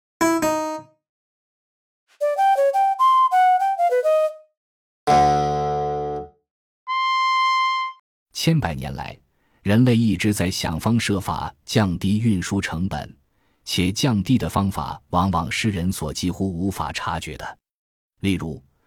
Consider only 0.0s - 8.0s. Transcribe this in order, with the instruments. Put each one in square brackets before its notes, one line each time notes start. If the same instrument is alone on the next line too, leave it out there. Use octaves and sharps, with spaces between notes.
[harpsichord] E4
D#4
[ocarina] D5
G5
C#5
G5
C6
F#5
G5
F5
B4
D#5
[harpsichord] D2 D3
[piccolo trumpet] C6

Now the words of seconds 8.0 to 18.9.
千百年来。人类一直在想方设法降低运输成本，且降低的方法往往是人所几乎无法察觉的。例如，